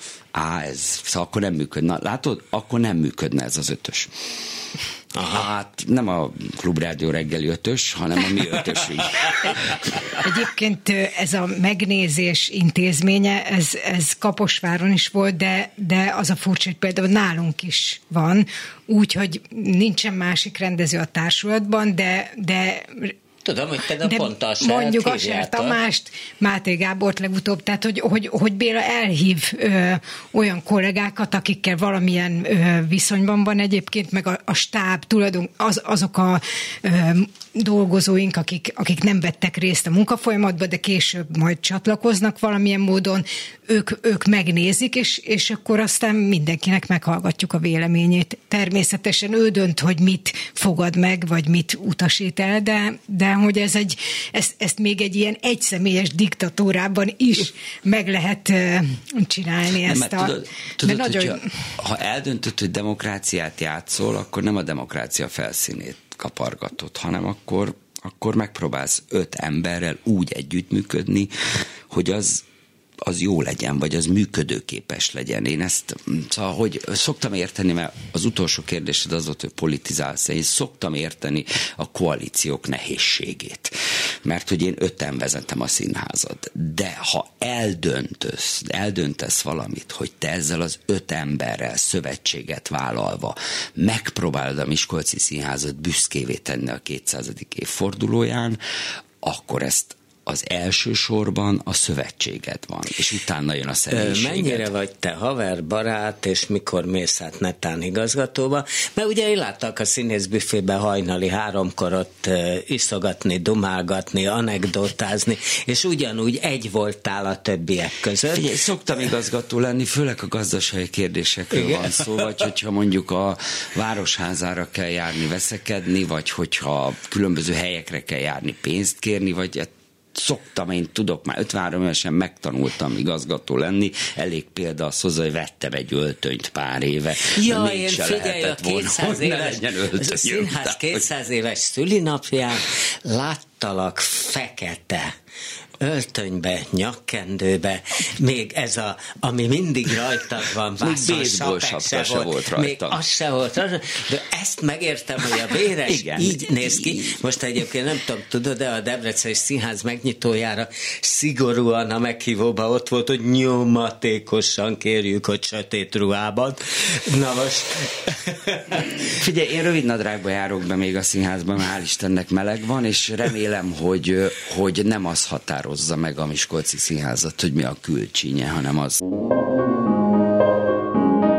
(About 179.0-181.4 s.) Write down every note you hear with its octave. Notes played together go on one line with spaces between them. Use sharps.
F#2
G#2
A#2
C3 C5
C3
F#4
A#2
G#2 G#3
D#4
C5
F#4
F#2 G#3
D#4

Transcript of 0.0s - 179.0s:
á, ez, szóval akkor nem működne. Látod, akkor nem működne ez az ötös. Aha. Hát nem a klubrádió reggeli ötös, hanem a mi ötösünk. Egyébként ez a megnézés intézménye, ez, ez Kaposváron is volt, de, de az a furcsa, hogy például nálunk is van, úgyhogy nincsen másik rendező a társulatban, de, de Tudom, hogy te De pont a Mondjuk a Ser Tamást, Máté Gábort legutóbb, tehát hogy, hogy, hogy Béla elhív ö, olyan kollégákat, akikkel valamilyen ö, viszonyban van egyébként, meg a, a stáb, tulajdon, az, azok a ö, dolgozóink, akik, akik nem vettek részt a munkafolyamatban, de később majd csatlakoznak valamilyen módon, ők, ők megnézik, és, és akkor aztán mindenkinek meghallgatjuk a véleményét. Természetesen ő dönt, hogy mit fogad meg, vagy mit utasít el, de, de hogy ez egy, ezt, ezt még egy ilyen egyszemélyes diktatúrában is meg lehet csinálni ezt nem, a... Tudod, tudod nagyon... hogyha, ha eldöntött, hogy demokráciát játszol, akkor nem a demokrácia felszínét kapargatod, hanem akkor akkor megpróbálsz öt emberrel úgy együttműködni, hogy az az jó legyen, vagy az működőképes legyen. Én ezt, szóval, hogy szoktam érteni, mert az utolsó kérdésed az volt, hogy politizálsz. Én szoktam érteni a koalíciók nehézségét. Mert hogy én öten vezetem a színházat. De ha eldöntesz, eldöntesz valamit, hogy te ezzel az öt emberrel szövetséget vállalva megpróbálod a Miskolci Színházat büszkévé tenni a 200. évfordulóján, akkor ezt az első sorban a szövetséged van, és utána jön a személyiséged. Mennyire vagy te haver, barát, és mikor mész át netán igazgatóba? Mert ugye én láttak a színészbüfébe hajnali háromkor ott iszogatni, dumálgatni, anekdotázni, és ugyanúgy egy voltál a többiek között. Figyelj, szoktam igazgató lenni, főleg a gazdasági kérdésekről Igen. van szó, vagy hogyha mondjuk a városházára kell járni, veszekedni, vagy hogyha különböző helyekre kell járni, pénzt kérni, vagy szoktam, én tudok, már 53 évesen megtanultam igazgató lenni, elég példa az hozzá, hogy vettem egy öltönyt pár éve. Ja, én figyelj, a 200 éves, a színház 200 éves szülinapján láttalak fekete öltönybe, nyakkendőbe, még ez a, ami mindig rajtad van, vászon, sapek se volt, volt rajta. még az se volt rajta, de ezt megértem, hogy a véres Igen. így néz ki. Most egyébként nem tudom, tudod, de a Debreceni Színház megnyitójára szigorúan a meghívóban ott volt, hogy nyomatékosan kérjük, hogy sötét ruhában. Na most... Figyelj, én rövid nadrágba járok be még a színházban, hál' Istennek meleg van, és remélem, hogy, hogy nem az határozza meg a Miskolci Színházat, hogy mi a külcsínye, hanem az